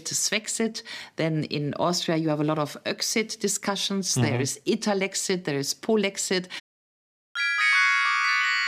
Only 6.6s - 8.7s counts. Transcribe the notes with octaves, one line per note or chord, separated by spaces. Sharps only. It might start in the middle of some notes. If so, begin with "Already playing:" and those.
F6 G#6 B6 D7
D#6 G6 G#6 A#6 C#7 D#7
C#6 F#6 C7
D6 D#7
A6 B6
A#6 C#7 F#7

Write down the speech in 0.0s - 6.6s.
Swexit. Then in Austria, you have a lot of exit discussions. Mm -hmm. There is Italexit, there is Polexit.